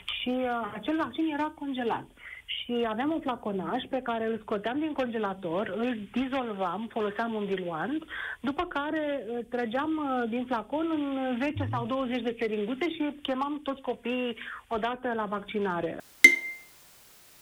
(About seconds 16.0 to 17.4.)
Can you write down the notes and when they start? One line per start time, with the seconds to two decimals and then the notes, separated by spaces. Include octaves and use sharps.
16.24 C7